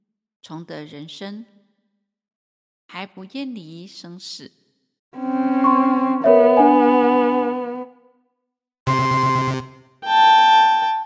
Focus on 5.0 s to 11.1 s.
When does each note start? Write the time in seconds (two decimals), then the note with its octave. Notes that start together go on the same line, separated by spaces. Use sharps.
5.18 C4 C#4
5.64 C6 C#6
6.24 B3 A#4 C#5 E5
6.57 D4 F#5 G#5
8.87 C3 C6
10.04 G5 A5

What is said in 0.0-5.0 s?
重得人身。”还不厌离生死，